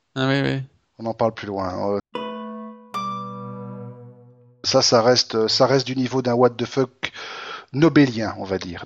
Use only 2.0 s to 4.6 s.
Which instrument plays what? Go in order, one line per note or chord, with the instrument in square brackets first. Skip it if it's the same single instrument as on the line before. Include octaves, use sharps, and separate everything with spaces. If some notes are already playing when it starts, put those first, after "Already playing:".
[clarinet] A3 [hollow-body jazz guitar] B4
[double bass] B2 [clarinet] G3 [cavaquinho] D6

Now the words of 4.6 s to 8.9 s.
ça, ça reste, ça reste du niveau d'un what the fuck nobélien, on va dire.